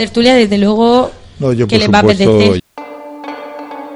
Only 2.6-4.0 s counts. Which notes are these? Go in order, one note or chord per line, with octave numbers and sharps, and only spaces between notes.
D4
C#4
D4
D4
C#4